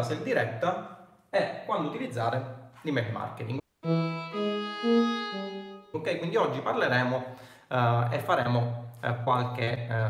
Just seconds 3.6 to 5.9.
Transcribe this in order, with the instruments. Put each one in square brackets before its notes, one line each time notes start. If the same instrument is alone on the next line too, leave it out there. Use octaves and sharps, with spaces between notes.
[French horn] E3 [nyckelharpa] E4
[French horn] G#3 [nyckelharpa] G#4
[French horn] A#3
G3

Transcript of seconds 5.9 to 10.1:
Ok, quindi oggi parleremo eh, e faremo eh, qualche eh,